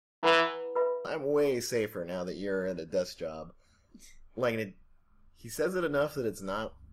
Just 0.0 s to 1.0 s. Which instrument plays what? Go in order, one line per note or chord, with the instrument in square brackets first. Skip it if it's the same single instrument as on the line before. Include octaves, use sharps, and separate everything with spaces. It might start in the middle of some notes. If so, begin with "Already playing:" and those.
[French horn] E3 [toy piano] E4 B4 F#5 B5
[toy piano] B4 E5 B5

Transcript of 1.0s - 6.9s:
I'm way safer now that you're in a desk job. Like, it, he says it enough that it's not,